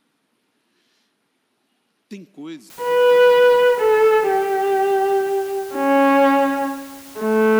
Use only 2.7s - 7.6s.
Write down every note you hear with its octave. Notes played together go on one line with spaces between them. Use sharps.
B4
A4
G4
C#4
A3